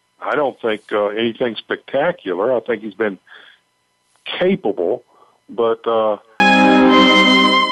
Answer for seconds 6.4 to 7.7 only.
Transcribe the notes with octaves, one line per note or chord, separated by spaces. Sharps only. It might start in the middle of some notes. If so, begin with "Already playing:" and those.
Already playing: G3 C4 D#4 G#5
C6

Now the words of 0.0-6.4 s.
I don't think uh, anything spectacular. I think he's been capable, but uh,